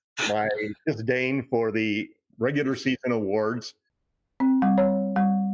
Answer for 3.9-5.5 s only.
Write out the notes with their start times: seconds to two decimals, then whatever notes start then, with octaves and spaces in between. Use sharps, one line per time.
4.40 C4
4.62 G3
4.78 C#5
5.16 G3